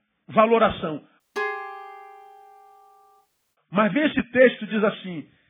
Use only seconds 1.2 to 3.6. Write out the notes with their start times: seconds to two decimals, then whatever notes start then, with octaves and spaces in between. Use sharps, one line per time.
1.36 G4 G#4 C6